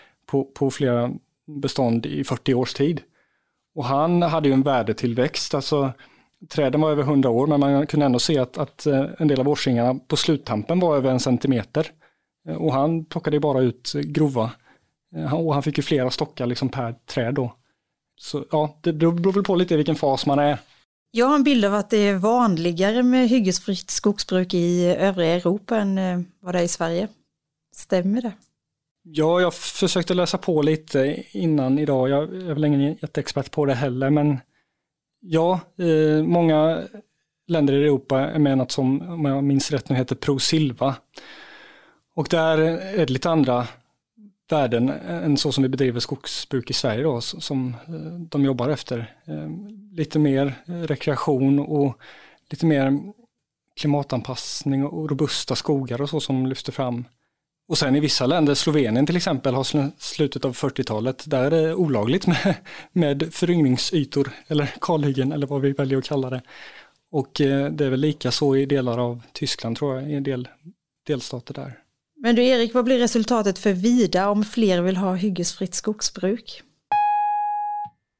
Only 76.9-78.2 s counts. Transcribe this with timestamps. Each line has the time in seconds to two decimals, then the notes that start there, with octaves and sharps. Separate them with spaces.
76.92 G#5